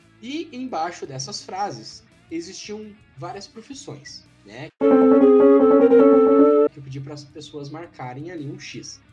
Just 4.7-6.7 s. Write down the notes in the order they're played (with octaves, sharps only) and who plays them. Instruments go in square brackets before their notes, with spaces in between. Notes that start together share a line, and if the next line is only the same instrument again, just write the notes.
[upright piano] C#4 [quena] A4
[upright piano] C4
C4
C#4
[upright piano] C4 [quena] G#4
[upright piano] C#4
[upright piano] C4 [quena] A4
[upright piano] C#4
[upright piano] C4 [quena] A#4
[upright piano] C4 [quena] A#4
[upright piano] C#4 [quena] A4
[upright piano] C4
C#4
D4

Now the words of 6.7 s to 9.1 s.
Que eu pedi para as pessoas marcarem ali um X.